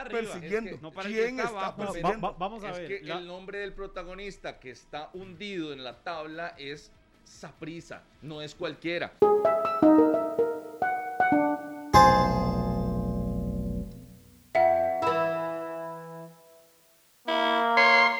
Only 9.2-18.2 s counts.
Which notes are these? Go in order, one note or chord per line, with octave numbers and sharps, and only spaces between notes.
G#4
E5
E6
D#4
A#4
E5
A#4
F#5
F#5
D4
F1 B1 G#4 C5 A5
F2 E5 F#5
E3 E4
A#3 E4
C#5 C6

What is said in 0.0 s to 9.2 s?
arriba. persiguiendo? Es que- no para el que ¿Quién está abajo. Va- persiguiendo? va- vamos a es ver. que la- el nombre del protagonista que está hundido en la tabla es Saprisa, no es cualquiera.